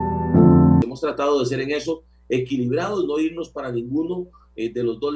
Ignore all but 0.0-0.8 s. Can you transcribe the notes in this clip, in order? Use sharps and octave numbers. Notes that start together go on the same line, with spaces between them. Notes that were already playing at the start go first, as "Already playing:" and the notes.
Already playing: E2 B2 G3 A5
F2 D3 F3 A3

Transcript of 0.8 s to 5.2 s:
Hemos tratado de ser en eso equilibrados, no irnos para ninguno eh, de los dos